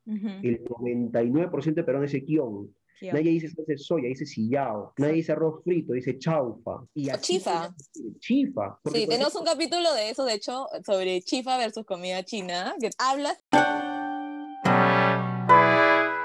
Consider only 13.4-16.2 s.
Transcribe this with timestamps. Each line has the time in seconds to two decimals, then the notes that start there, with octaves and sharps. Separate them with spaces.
13.53 D4 C#5 F#5 G5
14.65 B2 F#3 G3 A3 C#4
15.49 E4 G#4 B4 D5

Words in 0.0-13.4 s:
El 99% de peruanos es quión. Nadie dice soya, dice sillao. Nadie dice arroz frito, dice chaufa. Y chifa. Chifa. Sí, tenemos un capítulo de eso, de hecho, sobre chifa versus comida china, que hablas